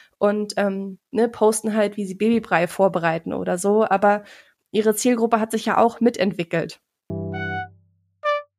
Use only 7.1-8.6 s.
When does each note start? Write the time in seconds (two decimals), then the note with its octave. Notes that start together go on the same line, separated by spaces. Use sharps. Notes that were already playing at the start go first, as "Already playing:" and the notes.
Already playing: G2 E3 G3
7.34 F#5
8.25 D5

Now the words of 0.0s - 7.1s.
und ähm, ne, posten halt, wie sie Babybrei vorbereiten oder so. Aber ihre Zielgruppe hat sich ja auch mitentwickelt.